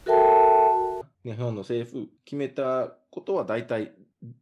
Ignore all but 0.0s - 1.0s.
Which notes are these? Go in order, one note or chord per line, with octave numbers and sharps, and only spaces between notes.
F#4 A4 A#4 E5 G5 A5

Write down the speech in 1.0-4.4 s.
日本の政府決めたことは大体、